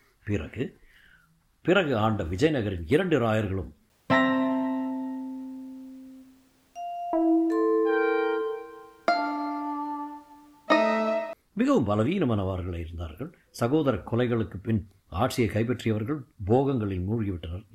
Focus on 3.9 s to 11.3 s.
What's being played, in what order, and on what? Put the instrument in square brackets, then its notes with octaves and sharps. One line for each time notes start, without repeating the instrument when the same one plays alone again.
[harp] C4 E5 A5 A#5 A#6
[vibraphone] F5
[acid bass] E4
[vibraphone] A4 C6
[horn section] A#4 G5
[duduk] D4 [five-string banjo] F5
[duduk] A3 [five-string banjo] D#4 D#5 [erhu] E5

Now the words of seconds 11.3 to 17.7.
மிகவும் பலவீனமானவர்கள் இருந்தார்கள். சகோதர கொலைகளுக்கு பின் ஆட்சியை கைப்பற்றியவர்கள் போகங்களில் மூழ்கிவிட்டனர்.